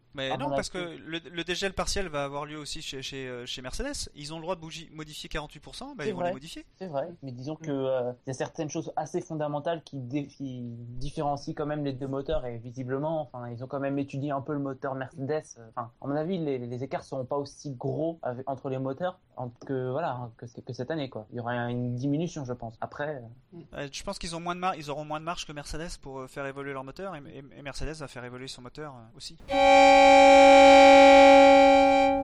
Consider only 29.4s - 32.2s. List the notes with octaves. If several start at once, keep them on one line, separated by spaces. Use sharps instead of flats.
C#4 G5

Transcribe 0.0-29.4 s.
Mais non, parce que le, le, dégel partiel va avoir lieu aussi chez, chez, euh, chez Mercedes. Ils ont le droit de modifier 48%, bah, ils vont les modifier. C'est vrai, mais disons mm. que il y a certaines choses assez fondamentales qui, qui, différencient quand même les deux moteurs et visiblement, enfin, ils ont quand même étudié un peu le moteur Mercedes. Enfin, à mon avis, les, les écarts seront pas aussi gros entre les moteurs que voilà que, que, cette année quoi. Il y aura une diminution je pense. Après, euh, je pense qu'ils ont moins de mar ils auront moins de marge que Mercedes pour euh, faire évoluer leur moteur et, Mercedes va faire évoluer son moteur euh, aussi.